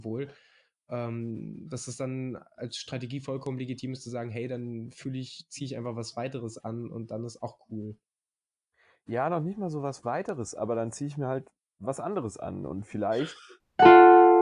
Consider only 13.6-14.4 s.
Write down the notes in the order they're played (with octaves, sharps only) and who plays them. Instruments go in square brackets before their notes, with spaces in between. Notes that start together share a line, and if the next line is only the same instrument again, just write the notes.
[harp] F#5
A4
F4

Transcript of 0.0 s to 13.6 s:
wohl, ähm, dass es dann als Strategie vollkommen legitim ist zu sagen, hey, dann fühle ich, ziehe ich einfach was weiteres an und dann ist auch cool. Ja, noch nicht mal so was weiteres, aber dann ziehe ich mir halt was anderes an und vielleicht